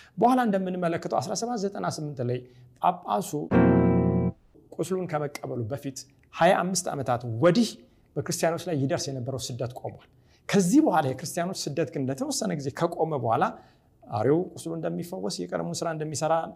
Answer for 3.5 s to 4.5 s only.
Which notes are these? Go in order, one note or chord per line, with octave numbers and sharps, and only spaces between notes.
F2 B2 F#3 A#3 C4 E4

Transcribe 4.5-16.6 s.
ቁስሉን ከመቀበሉ በፊት 25 ዓመታት ወዲህ በክርስቲያኖች ላይ ይደርስ የነበረው ስደት ቆሟል። ከዚህ በኋላ የክርስቲያኖች ስደት ግን ለተወሰነ ጊዜ ከቆመ በኋላ አሬው ቁስሉ እንደሚፈወስ የቀድሞውን ስራ እንደሚሰራ